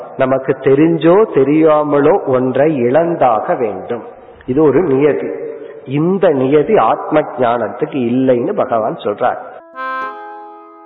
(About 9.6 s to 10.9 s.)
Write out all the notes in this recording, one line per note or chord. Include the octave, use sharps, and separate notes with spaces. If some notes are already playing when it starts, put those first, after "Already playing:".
Already playing: E4
C4
G#4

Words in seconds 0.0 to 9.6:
நமக்கு தெரிஞ்சோ தெரியாமலோ ஒன்றை இழந்தாக வேண்டும். இது ஒரு நியதி. இந்த நியதி ஆத்ம ஞானத்துக்கு இல்லைன்னு பகவான் சொல்றார்.